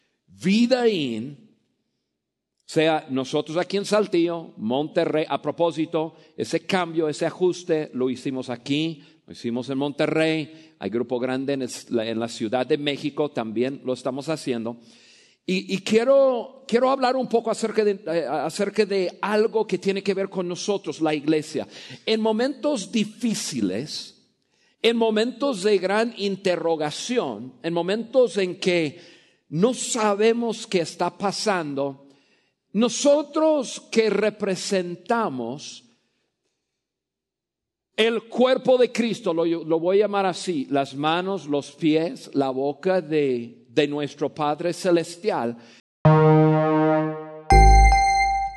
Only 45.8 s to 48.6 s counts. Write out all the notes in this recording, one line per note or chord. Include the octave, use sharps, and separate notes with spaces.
D#3
G#1 G5 C7
G5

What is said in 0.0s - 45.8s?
vida in sea nosotros aquí en Saltillo, Monterrey, a propósito, ese cambio, ese ajuste lo hicimos aquí, lo hicimos en Monterrey, hay grupo grande en, la Ciudad de México, también lo estamos haciendo. Y, quiero, quiero hablar un poco acerca de, eh, acerca de algo que tiene que ver con nosotros, la iglesia. En momentos difíciles, en momentos de gran interrogación, en momentos en que no sabemos qué está pasando, nosotros que representamos el cuerpo de Cristo, lo, voy a llamar así, las manos, los pies, la boca de, de nuestro Padre Celestial,